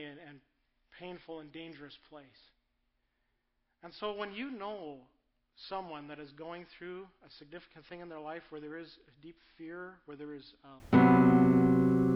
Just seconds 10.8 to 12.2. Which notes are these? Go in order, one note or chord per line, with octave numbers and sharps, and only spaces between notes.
C3 F#3 B3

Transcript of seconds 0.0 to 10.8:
and, and painful and dangerous place. And so when you know someone that is going through a significant thing in their life where there is deep fear, where there is uh,